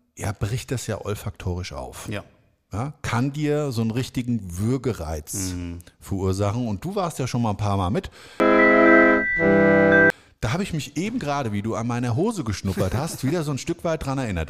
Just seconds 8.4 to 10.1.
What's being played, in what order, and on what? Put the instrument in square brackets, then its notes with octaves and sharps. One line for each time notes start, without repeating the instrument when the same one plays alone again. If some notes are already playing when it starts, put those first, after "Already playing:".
Already playing: [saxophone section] G#3 C4 E4
[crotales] B6
G6
[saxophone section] G2 E3 G3
[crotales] G6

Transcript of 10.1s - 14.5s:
Da habe ich mich eben gerade, wie du an meiner Hose geschnuppert hast, wieder so ein Stück weit dran erinnert.